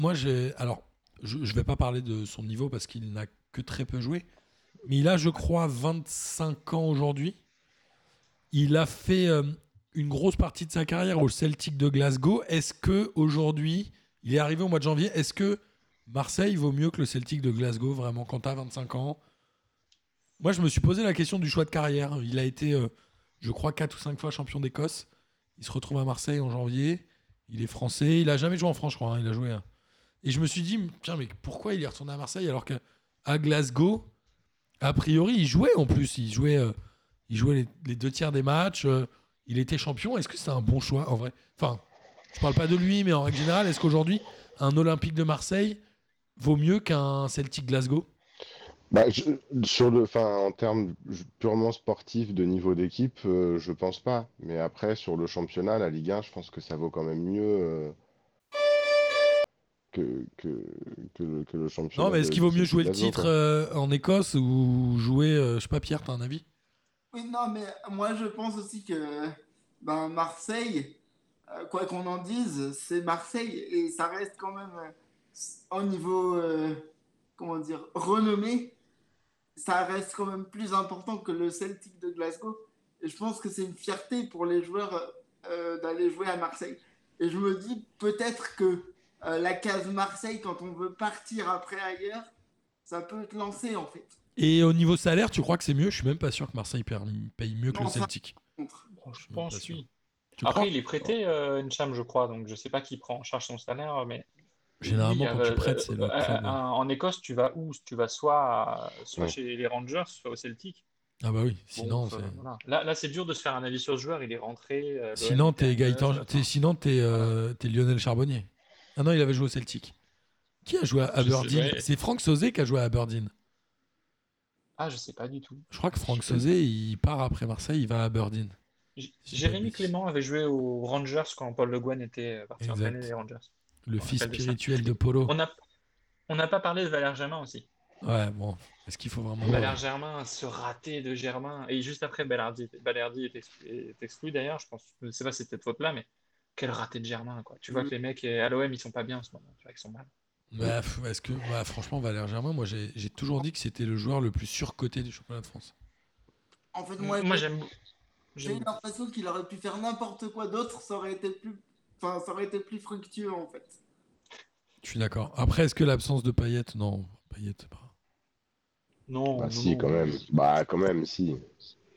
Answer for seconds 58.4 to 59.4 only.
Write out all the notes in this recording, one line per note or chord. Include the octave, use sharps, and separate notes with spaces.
D5
D5
D5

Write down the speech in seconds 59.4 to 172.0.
que, que, que, le, que le championnat. Non, mais est-ce qu'il vaut mieux jouer le titre euh, en Écosse ou jouer, euh, je sais pas, Pierre, t'as un avis? Oui, non, mais moi je pense aussi que ben, Marseille, euh, quoi qu'on en dise, c'est Marseille et ça reste quand même euh, au niveau, euh, comment dire, renommé, ça reste quand même plus important que le Celtic de Glasgow. Et je pense que c'est une fierté pour les joueurs euh, d'aller jouer à Marseille. Et je me dis peut-être que euh, la case Marseille, quand on veut partir après ailleurs, ça peut te lancer en fait. Et au niveau salaire, tu crois que c'est mieux? Je suis même pas sûr que Marseille paye mieux que Non, le Celtic. Bon, je pense oui. Tu Après, il est prêté, euh, Ncham, je crois, donc je sais pas qui prend en charge son salaire, mais Généralement, Oui, quand euh, tu prêtes, c'est le euh, club. euh, En Écosse, tu vas où? Tu vas soit, à- soit Ouais. chez les Rangers, soit au Celtic. Ah bah oui, sinon, euh, voilà. Là, là c'est dur de se faire un avis sur ce joueur. Il est rentré. euh, sinon t'es Gaëtan, sinon t'es euh, t'es Lionel Charbonnier. Ah non, il avait joué au Celtic. Qui a joué à Aberdeen ouais. C'est Franck Sauzé qui a joué à Aberdeen. Ah, je sais pas du tout. Je crois que Franck Sauzé, il part après Marseille, il va à Aberdeen. J- Jérémy de Clément avait joué aux Rangers quand Paul Le Guen était euh, parti Exact. entraîner les Rangers. Le On fils de spirituel de Polo. On n'a on pas parlé de Valère Germain aussi. Ouais, bon. Est-ce qu'il faut vraiment. Valère Germain, ce raté de Germain. Et juste après, Balerdi, Balerdi est, exclu, d'ailleurs. Je pense, je sais pas si c'est cette faute-là, mais quel raté de Germain, quoi. Tu vois Mm. que les mecs euh, à l'OM, ils sont pas bien en ce moment. Tu vois qu'ils sont mal. Bah, est-ce que, ouais, franchement, Valère Germain, moi j'ai toujours dit que c'était le joueur le plus surcoté du championnat de France. En fait, moi, j'aime. J'ai l'impression qu'il aurait pu faire n'importe quoi d'autre, ça aurait été plus, enfin, ça aurait été plus fructueux en fait. Je suis d'accord. Après, est-ce que l'absence de Payet Non, Payet, c'est pas. Non, Bah, non, si, non. quand même. Bah, quand même, si.